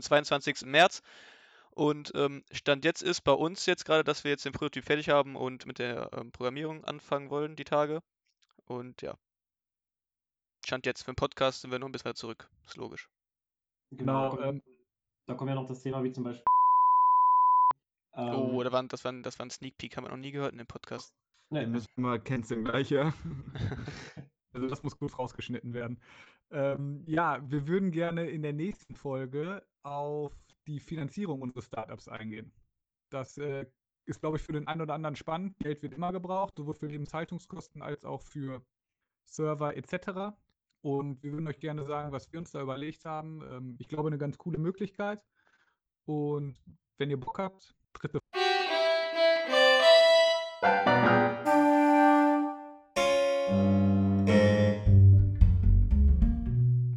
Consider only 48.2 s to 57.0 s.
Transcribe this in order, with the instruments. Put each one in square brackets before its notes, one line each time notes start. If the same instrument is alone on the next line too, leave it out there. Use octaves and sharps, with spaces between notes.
[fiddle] F#4 G4
E4
E4
C4 D5
E5 B5
[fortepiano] B4 F5 G5 A5
B2 B4 D5 A#5 F#6
A#2 B3 G#4 G5 F6
[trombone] D4 [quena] G5
[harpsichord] C#4 F4
[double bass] G2
[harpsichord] F2 G#2
[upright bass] G2
D4
F#2
F#1
C#2
F2
A#3
B2